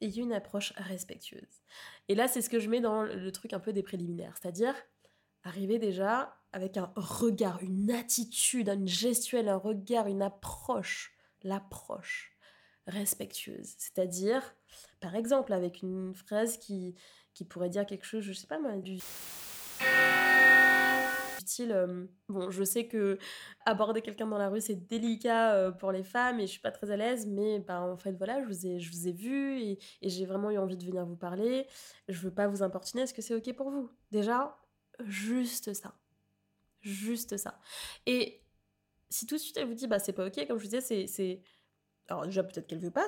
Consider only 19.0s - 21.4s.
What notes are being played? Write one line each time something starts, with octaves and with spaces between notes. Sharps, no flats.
C4 F#4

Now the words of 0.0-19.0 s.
ayez une approche respectueuse. Et là, c'est ce que je mets dans le truc un peu des préliminaires, c'est-à-dire arriver déjà avec un regard, une attitude, une gestuelle, un regard, une approche, l'approche respectueuse. C'est-à-dire, par exemple, avec une phrase qui, qui pourrait dire quelque chose, je sais pas du